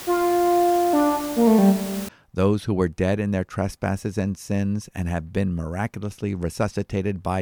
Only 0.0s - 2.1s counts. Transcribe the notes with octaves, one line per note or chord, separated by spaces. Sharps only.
F4
D4
A#3
A3
G3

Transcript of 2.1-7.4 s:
those who were dead in their trespasses and sins and have been miraculously resuscitated by